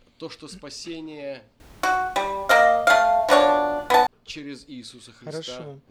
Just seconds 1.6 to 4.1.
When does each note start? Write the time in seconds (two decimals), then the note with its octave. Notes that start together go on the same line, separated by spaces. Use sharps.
1.83 F#4
2.16 G3
2.49 A#3 D#5 F5
2.87 A3 F5
3.29 B2 F3 D4 C#5
3.90 B3 A5